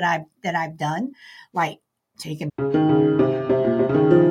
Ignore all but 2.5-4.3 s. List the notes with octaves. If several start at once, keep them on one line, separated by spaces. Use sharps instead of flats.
C#3
D#3
C#3
C3
C3
A#2
C3
C#3
D#3
F3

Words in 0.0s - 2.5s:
I've that I've done, like taking